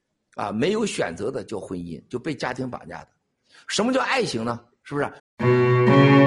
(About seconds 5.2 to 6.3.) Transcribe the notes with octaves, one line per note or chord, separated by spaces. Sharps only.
B2
C#3